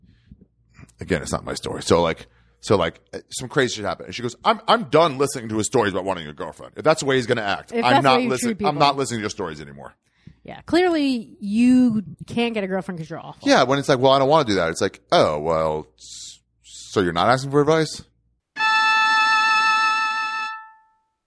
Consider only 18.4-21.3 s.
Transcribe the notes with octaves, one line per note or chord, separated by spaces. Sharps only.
A5 E6